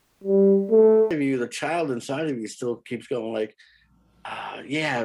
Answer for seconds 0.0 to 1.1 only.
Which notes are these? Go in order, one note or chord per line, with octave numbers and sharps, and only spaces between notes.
G3
A3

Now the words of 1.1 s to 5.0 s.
of you the child inside of you still keeps going like uh, yeah